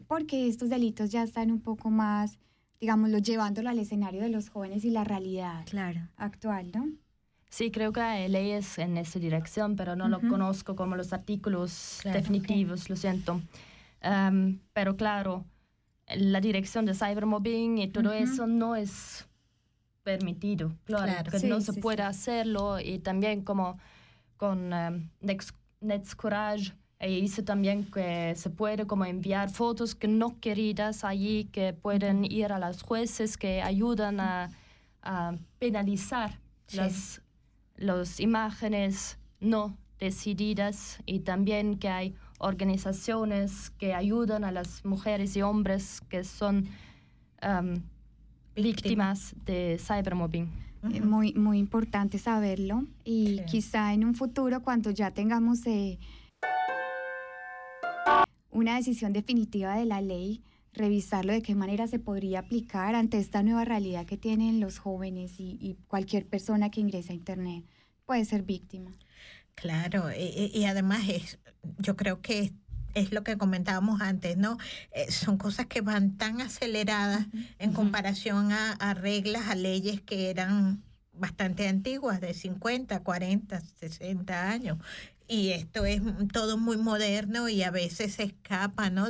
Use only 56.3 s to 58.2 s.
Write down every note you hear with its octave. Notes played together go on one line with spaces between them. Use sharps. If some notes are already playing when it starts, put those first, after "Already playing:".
F#5 A5
C5
F5
A#3 D4 F4 F#4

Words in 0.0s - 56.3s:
Porque estos delitos ya están un poco más, digámoslo, llevándolo al escenario de los jóvenes y la realidad Claro. actual, ¿no? Sí, creo que hay leyes en esa dirección, pero no lo Ujú. conozco como los artículos Claro, definitivos, lo siento. Em, pero claro, la dirección de cybermobbing y todo Ujú. eso no es permitido, claro, Claro. que Sí, no sí, se sí. puede hacerlo y también como con em, Nex- Nets Courage, ella dice también que se puede como enviar fotos que no queridas allí, que pueden ir a los jueces que ayudan a, a penalizar Sí. las las imágenes no decididas y también que hay organizaciones que ayudan a las mujeres y hombres que son um, víctimas de cybermobbing. Muy, muy importante saberlo y Sí. quizá en un futuro cuando ya tengamos eh,